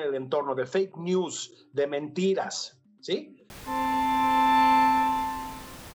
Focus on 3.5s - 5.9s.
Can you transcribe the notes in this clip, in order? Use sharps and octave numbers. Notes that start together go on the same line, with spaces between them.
C4 A5